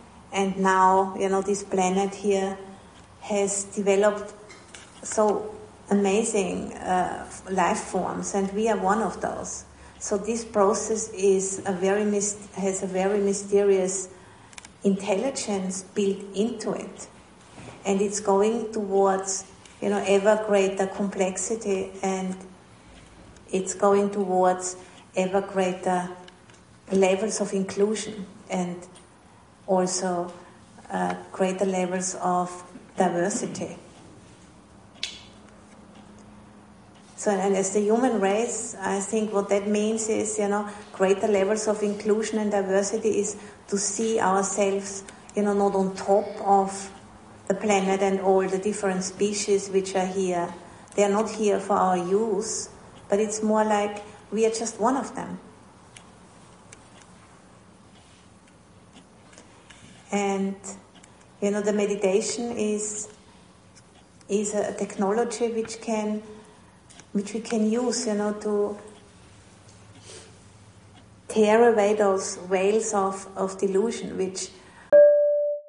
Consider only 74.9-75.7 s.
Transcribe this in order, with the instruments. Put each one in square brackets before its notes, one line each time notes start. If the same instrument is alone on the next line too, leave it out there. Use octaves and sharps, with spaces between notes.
[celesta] D5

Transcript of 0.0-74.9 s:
and now, you know, this planet here has developed so amazing uh, life forms, and we are one of those. So this process is a very has a very mysterious intelligence built into it, and it's going towards you know ever greater complexity, and it's going towards ever greater levels of inclusion and also uh, greater levels of diversity. So, and as the human race, I think what that means is, you know, greater levels of inclusion and diversity is to see ourselves, you know, not on top of the planet and all the different species which are here. They are not here for our use, but it's more like we are just one of them. And, you know, the meditation is, is a technology which can which we can use, you know, to tear away those veils of, of delusion, which,